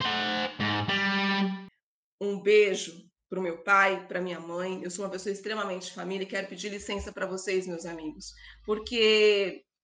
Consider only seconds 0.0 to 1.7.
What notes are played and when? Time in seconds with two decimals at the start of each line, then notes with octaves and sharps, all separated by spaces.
0.01 C5 F#5
0.60 G#2
0.88 G3